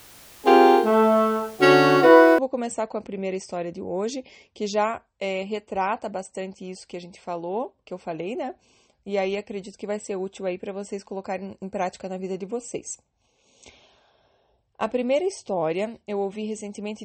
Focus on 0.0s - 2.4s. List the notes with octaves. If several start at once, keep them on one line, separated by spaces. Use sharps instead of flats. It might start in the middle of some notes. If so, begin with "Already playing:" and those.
C4 F4 G4 G#4 A#4
A3
D3 C#4 F#4
E4 F#4 B4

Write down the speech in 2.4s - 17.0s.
vou começar com a primeira história de hoje, que já é, retrata bastante isso que a gente falou, que eu falei, né? E aí acredito que vai ser útil aí para vocês colocarem em prática na vida de vocês. A primeira história eu ouvi recentemente